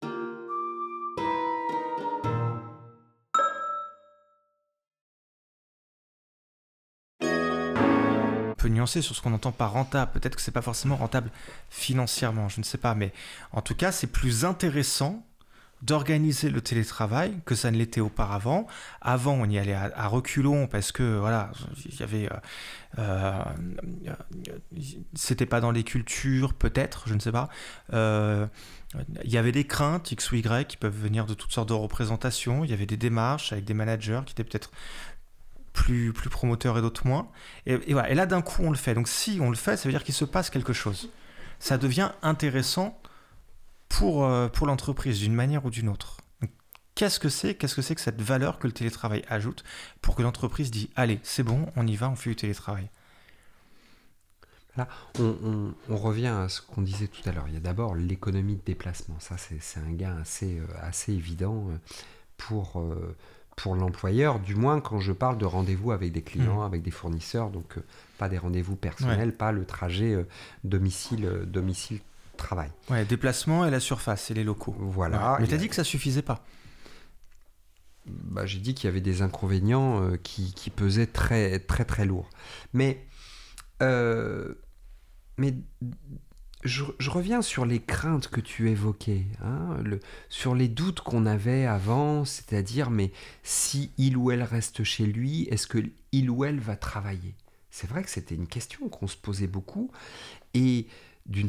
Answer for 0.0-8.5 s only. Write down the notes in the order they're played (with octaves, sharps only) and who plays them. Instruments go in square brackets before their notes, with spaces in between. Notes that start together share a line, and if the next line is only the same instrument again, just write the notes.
[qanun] A#3 F4 G4
[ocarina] D6
[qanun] D#4 E4 C5 [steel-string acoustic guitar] B4 [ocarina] A#5
[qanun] D#4 A#4
G#3 D4
[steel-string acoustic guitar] A#2 [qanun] D#3 G#4 C5 [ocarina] E6
[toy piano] D5 E6
[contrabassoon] E2 [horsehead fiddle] F#4 [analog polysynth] D#5 G#6
[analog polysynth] A2 [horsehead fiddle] A#3 C#4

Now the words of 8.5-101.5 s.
peut nuancer sur ce qu'on entend par rentable. Peut-être que c'est pas forcément rentable financièrement, je ne sais pas, mais en tout cas, c'est plus intéressant d'organiser le télétravail que ça ne l'était auparavant. Avant, on y allait à, reculons parce que voilà, il y avait, euh, euh, c'était pas dans les cultures, peut-être, je ne sais pas. Euh, il y avait des craintes X ou Y qui peuvent venir de toutes sortes de représentations. Il y avait des démarches avec des managers qui étaient peut-être plus, plus promoteurs et d'autres moins. Et, voilà. et là, d'un coup, on le fait. Donc, si on le fait, ça veut dire qu'il se passe quelque chose. Ça devient intéressant pour, euh, pour l'entreprise d'une manière ou d'une autre. Qu'est-ce que c'est Qu'est-ce que c'est que cette valeur que le télétravail ajoute pour que l'entreprise dit allez, c'est bon, on y va, on fait du télétravail? Là, on, on- revient à ce qu'on disait tout à l'heure. Il y a d'abord l'économie de déplacement. Ça, c'est un gain assez, euh, assez évident euh, pour, pour l'employeur, du moins quand je parle de rendez-vous avec des clients, Mhm. avec des fournisseurs. Donc, euh, pas des rendez-vous personnels, pas le trajet euh, domicile, euh, domicile travail. Ouais, déplacement et la surface et les locaux. Voilà. Ouais. Mais Il y t'as a- dit que ça suffisait pas. bah, j'ai dit qu'il y avait des inconvénients euh, qui, qui pesaient très très très lourd. Mais, euh, mais je, reviens sur les craintes que tu évoquais, hein, sur les doutes qu'on avait avant, c'est-à-dire, mais si il ou elle reste chez lui, est-ce que il ou elle va travailler? C'est vrai que c'était une question qu'on se posait beaucoup, et d'une